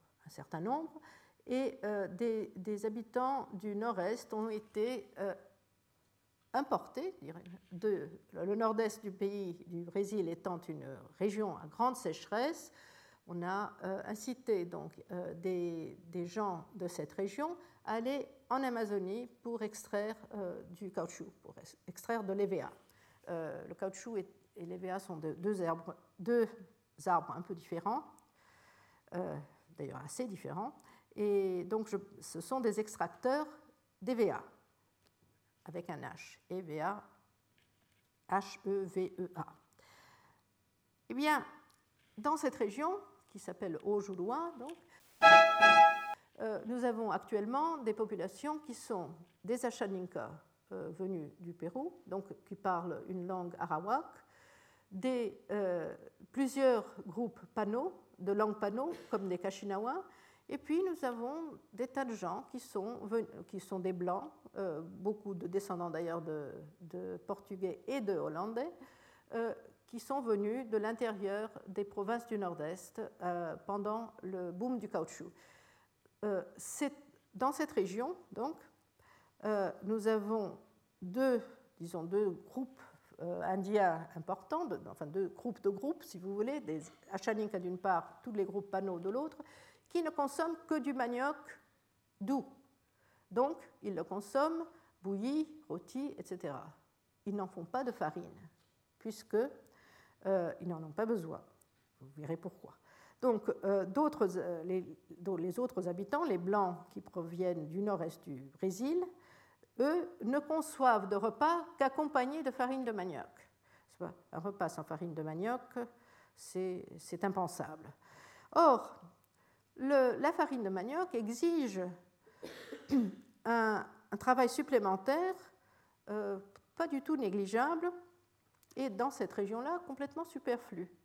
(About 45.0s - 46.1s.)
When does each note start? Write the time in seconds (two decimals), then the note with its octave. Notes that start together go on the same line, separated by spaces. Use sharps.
45.23 E5 G#5
45.61 E5 G#5